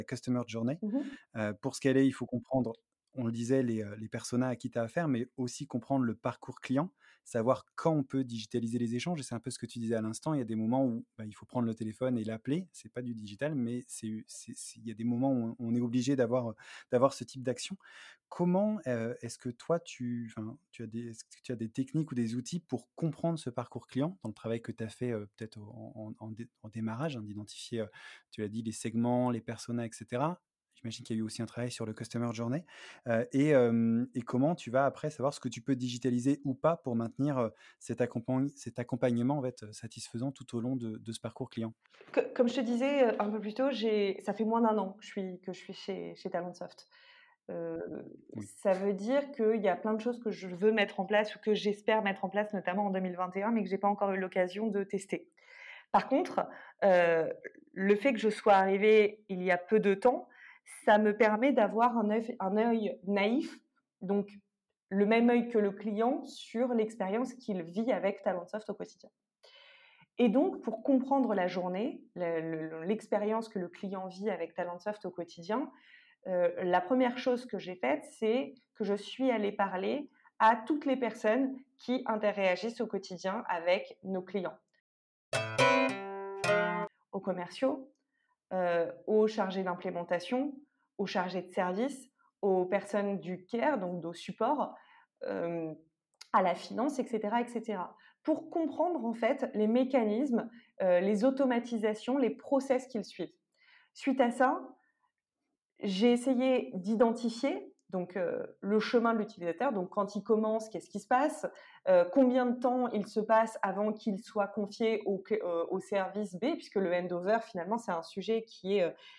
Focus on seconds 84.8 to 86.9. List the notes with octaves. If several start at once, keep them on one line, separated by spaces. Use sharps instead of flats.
A2 E3 E5
C4 C#4 B4 E5
G3
F3 G#3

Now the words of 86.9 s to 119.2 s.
aux commerciaux, euh, aux chargés d'implémentation, aux chargés de service, aux personnes du care, donc au support, euh, à la finance, etc., etc. Pour comprendre en fait les mécanismes, euh, les automatisations, les process qu'ils suivent. Suite à ça, j'ai essayé d'identifier Donc le chemin de l'utilisateur, donc quand il commence, qu'est-ce qui se passe Combien de temps il se passe avant qu'il soit confié au, au service B, puisque le handover finalement c'est un sujet qui est